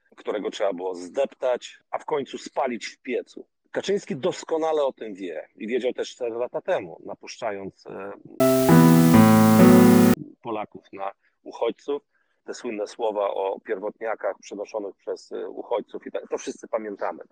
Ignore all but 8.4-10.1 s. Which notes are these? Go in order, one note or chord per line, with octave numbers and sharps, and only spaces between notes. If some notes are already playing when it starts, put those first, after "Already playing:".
Already playing: C3 E5
E3 B3
A2
F#3 B3